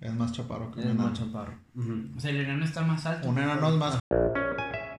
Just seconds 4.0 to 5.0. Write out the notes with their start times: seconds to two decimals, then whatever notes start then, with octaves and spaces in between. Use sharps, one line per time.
4.11 A#1
4.35 C#4
4.58 G#5
4.74 E5